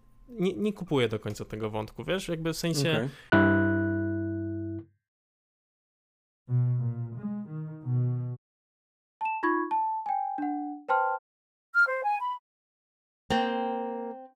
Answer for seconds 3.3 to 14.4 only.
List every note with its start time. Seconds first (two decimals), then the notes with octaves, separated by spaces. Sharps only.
3.32 G2 E4 F#6
6.49 B2
6.80 A#2
7.14 G#3
7.46 D#3
7.83 B2
9.21 A5 E7
9.43 D#4 F4 B5 C#6 G#6
9.71 A5
10.06 G5 G#5
10.38 D4 F#5
10.89 B4 C5 G5 A5 C6 F6
11.74 F6
11.87 C5
12.03 G#5
12.21 B5
13.30 A#3 C4 G5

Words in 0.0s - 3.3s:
nie, nie kupuję do końca tego wątku, wiesz, jakby w sensie okay.